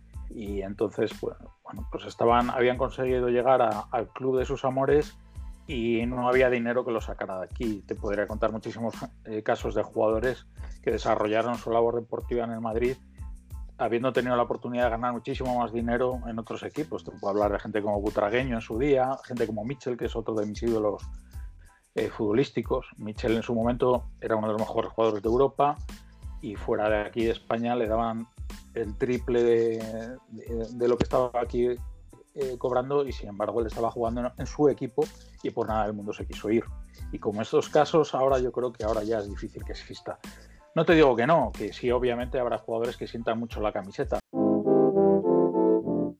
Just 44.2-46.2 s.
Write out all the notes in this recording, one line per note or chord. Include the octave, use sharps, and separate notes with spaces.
G#2 D#3 G#3 C4 E4
D#3 G#3 C4 E4 G4
G2 E3 G3
E3 G3 C4 F4 A4
F#3 B3 E4 A4
E2 C3 F3 A3 D4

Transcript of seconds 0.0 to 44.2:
entonces pues, bueno, pues estaban, habían conseguido llegar al club de sus amores y no había dinero que lo sacara de aquí. Te podría contar muchísimos eh, casos de jugadores que desarrollaron su labor deportiva en el Madrid habiendo tenido la oportunidad de ganar muchísimo más dinero en otros equipos. Te puedo hablar de gente como Butragueño en su día, gente como Mitchell, que es otro de mis ídolos eh, futbolísticos. Mitchell en su momento era uno de los mejores jugadores de Europa y fuera de aquí de España le daban el triple de, lo que estaba aquí eh, cobrando y sin embargo él estaba jugando en, su equipo y por nada del mundo se quiso ir. Y como estos casos, ahora yo creo que ahora ya es difícil que exista. No te digo que no, que sí, obviamente habrá jugadores que sientan mucho la camiseta.